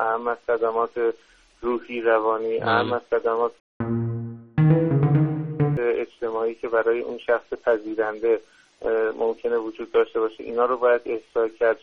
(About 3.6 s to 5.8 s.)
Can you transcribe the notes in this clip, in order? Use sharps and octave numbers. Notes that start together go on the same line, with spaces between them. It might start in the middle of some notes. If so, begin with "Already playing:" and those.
A#2
D#3
E3
C#3
D3
D#3
D3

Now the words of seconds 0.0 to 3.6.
اهم از صدمات روحی روانی بله. اهم از صدمات